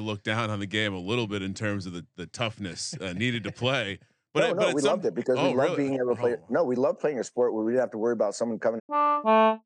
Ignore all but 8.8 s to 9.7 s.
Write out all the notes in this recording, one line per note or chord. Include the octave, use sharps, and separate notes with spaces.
D4
A3